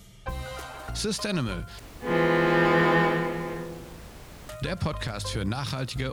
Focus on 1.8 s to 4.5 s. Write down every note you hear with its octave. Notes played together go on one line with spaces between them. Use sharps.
E3 F3 G#3 B3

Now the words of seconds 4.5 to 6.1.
der Podcast für nachhaltige